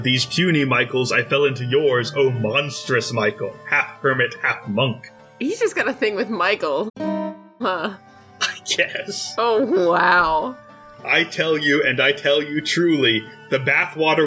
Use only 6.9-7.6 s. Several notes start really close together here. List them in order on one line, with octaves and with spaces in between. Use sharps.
C4 D#4 G3 E4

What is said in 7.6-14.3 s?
huh? I guess. Oh, wow. I tell you, and I tell you truly, the bathwater